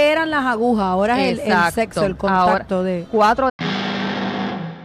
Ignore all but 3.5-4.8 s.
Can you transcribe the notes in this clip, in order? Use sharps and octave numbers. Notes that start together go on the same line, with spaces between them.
E2 G3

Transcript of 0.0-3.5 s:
eran las agujas, ahora es el, sexo, el contacto de... Cuatro